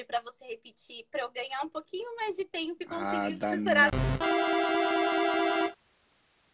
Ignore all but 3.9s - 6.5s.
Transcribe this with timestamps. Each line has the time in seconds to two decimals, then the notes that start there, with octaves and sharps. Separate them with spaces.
3.91 G1 C3
4.20 E4 G4 F5